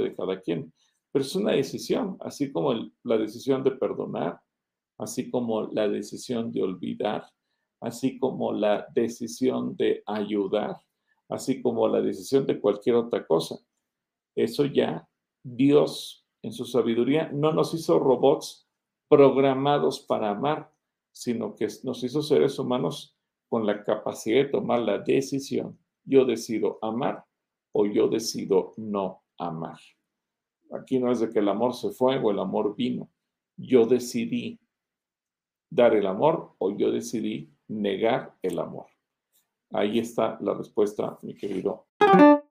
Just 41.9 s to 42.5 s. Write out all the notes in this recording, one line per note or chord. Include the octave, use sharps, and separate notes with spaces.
G#4
G4
F#3
D4